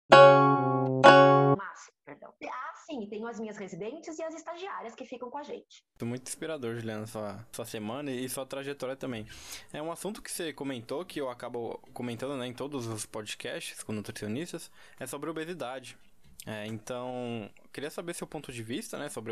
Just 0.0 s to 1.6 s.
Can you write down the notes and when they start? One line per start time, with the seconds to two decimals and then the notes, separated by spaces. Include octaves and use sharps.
0.12 C#3 C#4 F#4 C#5
0.58 C3
1.04 C#3 C#4 F#4 C#5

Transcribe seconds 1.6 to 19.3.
máximo, perdão. Ah, sim, tenho as minhas residentes e as estagiárias que ficam com a gente. Muito inspirador, Juliana, sua, sua semana e sua trajetória também. É um assunto que você comentou, que eu acabo comentando né, em todos os podcasts com nutricionistas, é sobre obesidade. É, então, queria saber seu ponto de vista né, sobre